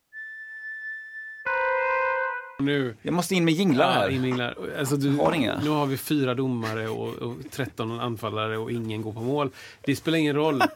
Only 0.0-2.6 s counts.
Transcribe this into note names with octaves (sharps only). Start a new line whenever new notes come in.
A6
B4 C5 A#5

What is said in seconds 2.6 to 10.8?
nu. Jag måste in med jinglar Ja, här. inminglar. Alltså, du, Har inga? Nu har vi fyra domare och, och 13 anfallare och ingen går på mål. Det spelar ingen roll.